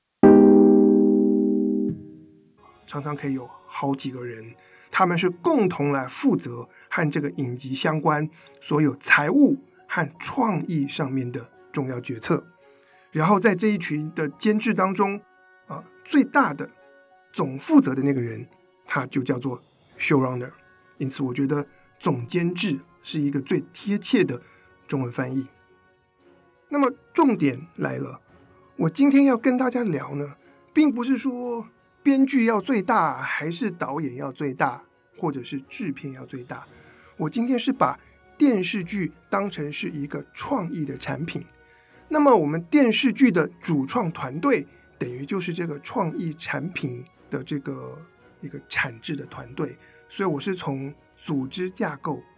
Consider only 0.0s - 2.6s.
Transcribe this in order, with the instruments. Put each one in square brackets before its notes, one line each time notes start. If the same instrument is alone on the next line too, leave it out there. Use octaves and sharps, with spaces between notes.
[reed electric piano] G#3 B3 D#4 G4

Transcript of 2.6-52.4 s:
常常可以有好几个人，他们是共同来负责和这个影集相关所有财务和创意上面的重要决策。然后在这一群的监制当中，啊，最大的总负责的那个人，他就叫做 showrunner。因此，我觉得总监制是一个最贴切的中文翻译。那么，重点来了，我今天要跟大家聊呢，并不是说编剧要最大，还是导演要最大，或者是制片要最大。我今天是把电视剧当成是一个创意的产品。那么，我们电视剧的主创团队等于就是这个创意产品的这个一个产制的团队，所以我是从组织架构